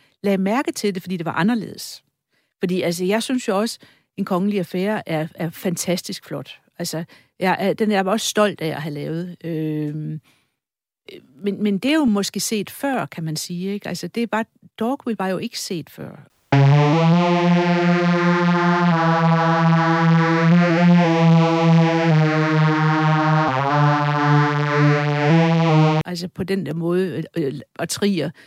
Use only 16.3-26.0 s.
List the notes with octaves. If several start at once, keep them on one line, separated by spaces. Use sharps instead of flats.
C#3
D3
E3
F3
E3
F3
E3
F3
E3
D#3
C3
C#3
D3
E3
D#3